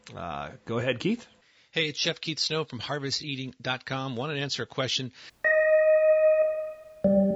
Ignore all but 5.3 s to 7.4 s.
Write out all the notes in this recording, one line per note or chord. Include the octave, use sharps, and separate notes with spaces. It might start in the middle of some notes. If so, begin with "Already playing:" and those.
D#5
G3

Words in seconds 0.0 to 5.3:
Uh, go ahead, Keith. Hey, it's Chef Keith Snow from HarvestEating.com. Want to answer a question